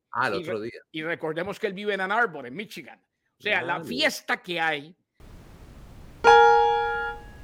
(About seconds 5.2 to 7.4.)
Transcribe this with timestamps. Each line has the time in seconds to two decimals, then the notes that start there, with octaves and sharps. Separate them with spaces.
6.24 A#4 G#5